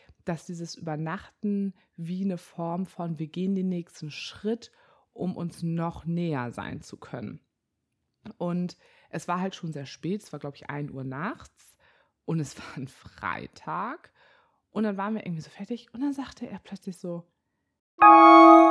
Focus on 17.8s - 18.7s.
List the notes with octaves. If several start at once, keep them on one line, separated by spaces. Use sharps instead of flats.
E4 F5 G#5 C#6 D#6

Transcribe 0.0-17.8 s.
dass dieses Übernachten wie eine Form von, wir gehen den nächsten Schritt, um uns noch näher sein zu können. Und es war halt schon sehr spät, es war, glaube ich, ein Uhr nachts und es war ein Freitag. Und dann waren wir irgendwie so fertig und dann sagte er plötzlich so,